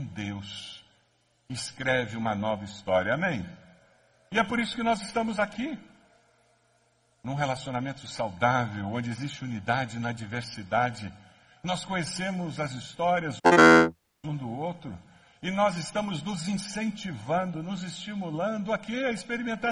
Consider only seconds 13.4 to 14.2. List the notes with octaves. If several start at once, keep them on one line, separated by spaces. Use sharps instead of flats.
F2
F3
E2